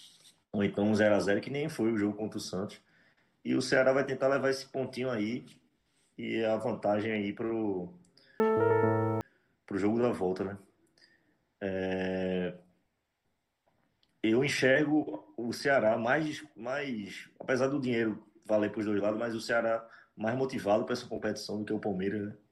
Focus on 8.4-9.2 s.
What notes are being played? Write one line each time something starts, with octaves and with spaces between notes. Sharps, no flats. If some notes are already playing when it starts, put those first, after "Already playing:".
Already playing: A3 A4
A2 A#4
A4
A2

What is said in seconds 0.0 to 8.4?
Ou então 0x0, que nem foi o jogo contra o Santos. E o Ceará vai tentar levar esse pontinho aí e a vantagem aí pro,